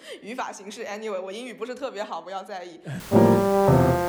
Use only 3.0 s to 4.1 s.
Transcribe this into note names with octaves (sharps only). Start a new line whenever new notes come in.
A1 A2 F3 G3 A#3
E1 E2 C3 F3